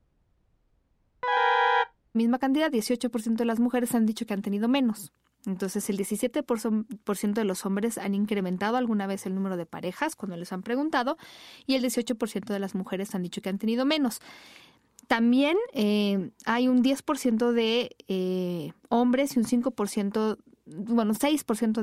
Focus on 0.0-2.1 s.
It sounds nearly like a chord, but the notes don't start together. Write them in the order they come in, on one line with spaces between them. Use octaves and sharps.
B4 G#5 G5 A#4